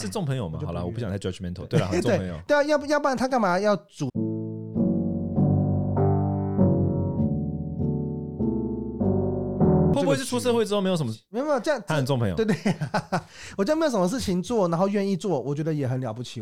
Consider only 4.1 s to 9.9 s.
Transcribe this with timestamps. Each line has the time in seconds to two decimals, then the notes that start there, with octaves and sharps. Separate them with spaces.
4.15 A2 E3 A3 E4
4.75 F#1 F#2 E3 A3 C#4
5.36 G1 F#2 D3
5.97 G2 D3 G3
6.57 G1 F#2 C#3 E3
7.18 E1 D2 D3 A3 C#4
7.79 E2 D3 F#3 A3
8.39 C#2 B2 A3 E4
9.00 G1 G2 F#3
9.60 E1 E2 D3 F#3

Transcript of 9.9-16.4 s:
会不会是出社会之后没有什么？没有没有这样，他很重朋友。对对，我觉得没有什么事情做，然后愿意做，我觉得也很了不起。